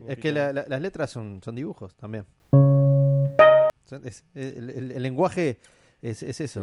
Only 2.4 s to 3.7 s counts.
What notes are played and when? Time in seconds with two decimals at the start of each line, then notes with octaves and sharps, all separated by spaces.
2.53 C#3 C#5
3.39 D#5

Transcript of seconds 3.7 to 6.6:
Son- es- el, el- el lenguaje es, es eso.